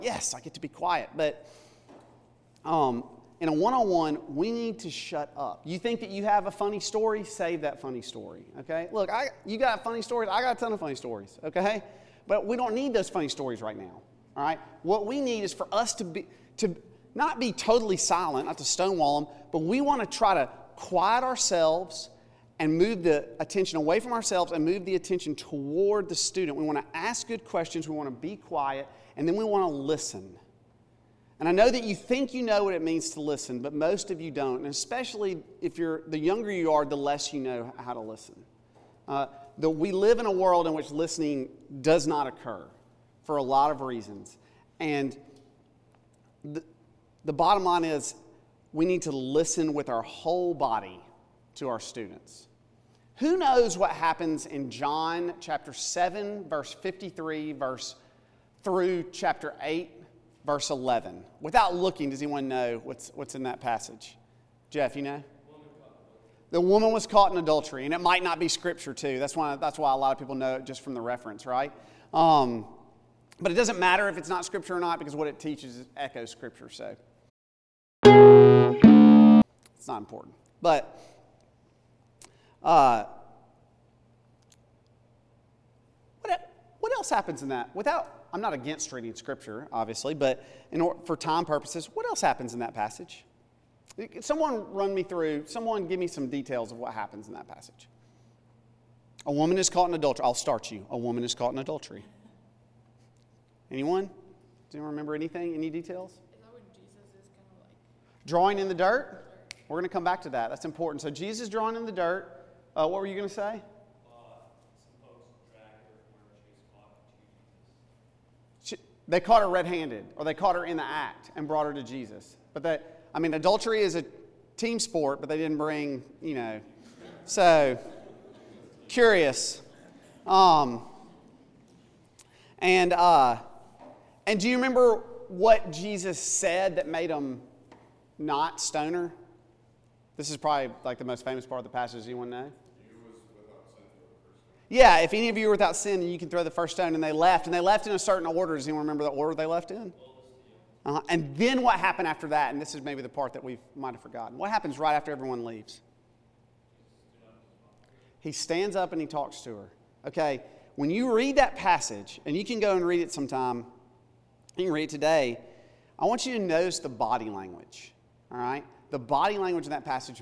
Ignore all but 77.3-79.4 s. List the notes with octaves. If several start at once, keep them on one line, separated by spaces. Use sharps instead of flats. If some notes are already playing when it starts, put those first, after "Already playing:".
B2 G#4
A3 B3 D4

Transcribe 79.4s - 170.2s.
it's not important. But uh, what, what else happens in that? Without I'm not against reading scripture, obviously, but order, for time purposes, what else happens in that passage? Someone run me through, someone give me some details of what happens in that passage. A woman is caught in adultery. I'll start you. A woman is caught in adultery. Anyone? Do you remember anything? Any details? Is that when Jesus is kind of like drawing in the dirt? We're going to come back to that. That's important. So Jesus drawing in the dirt. Uh, what were you going to say? They caught her red handed, or they caught her in the act and brought her to Jesus. But that, I mean, adultery is a team sport, but they didn't bring, you know. So, curious. Um, and, uh, and do you remember what Jesus said that made him not stoner? This is probably like the most famous part of the passage. Anyone know? Yeah, if any of you are without sin, you can throw the first stone. And they left, and they left in a certain order. Does anyone remember the order they left in? Uh-huh. And then what happened after that? And this is maybe the part that we might have forgotten. What happens right after everyone leaves? He stands up and he talks to her. Okay, when you read that passage, and you can go and read it sometime, you read today, I want you to notice the body language. All right? The body language in that passage